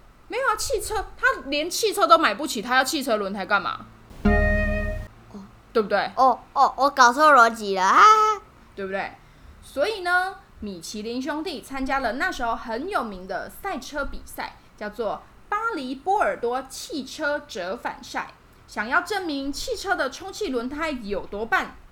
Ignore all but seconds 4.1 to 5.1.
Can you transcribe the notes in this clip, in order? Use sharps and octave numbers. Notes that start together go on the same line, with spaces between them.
D1 G2 G#3 D#5 F5